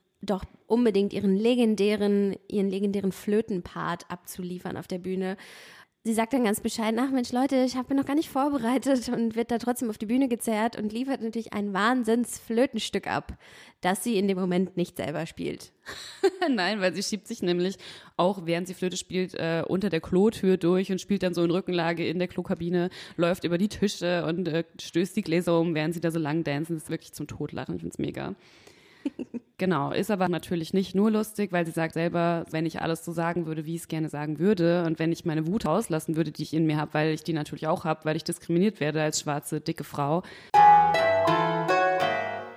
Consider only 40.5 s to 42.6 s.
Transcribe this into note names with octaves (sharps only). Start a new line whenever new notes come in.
E2 F#3 G4 G#5
G2 E5
E3 F4 A4
F#4 C#5
G#2 A#3 E5